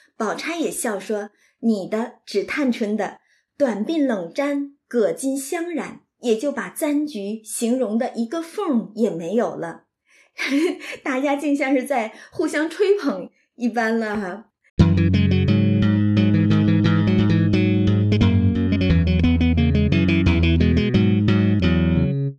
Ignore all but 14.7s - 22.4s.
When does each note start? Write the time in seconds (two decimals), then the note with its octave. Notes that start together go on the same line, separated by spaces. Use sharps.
14.79 F#2 E3
14.97 E3
15.13 C#3 G#3
15.31 F#3
15.48 G#2 F#3
15.82 G#2
16.16 G#2 F#3
16.34 E3
16.50 G#2 D#3
16.68 E3
16.84 G#2 E3
17.07 F#3
17.18 G#2
17.30 E3
17.53 G#2 F#3
17.87 G#2
18.12 G#3
18.21 F#2 A#3
18.55 F#2
18.72 G#3
18.81 F#3
18.90 E2 E3
19.07 F#3
19.23 E2 B3
19.41 B3
19.57 C#3 A#3
19.75 G#3
19.92 F#2 E3
20.08 E3
20.26 E2 E3
20.43 E3
20.60 B2 G#3
20.77 G#3
20.94 G#2 F#3
21.28 G#2 F#3
21.62 E2 F#3
21.96 C#3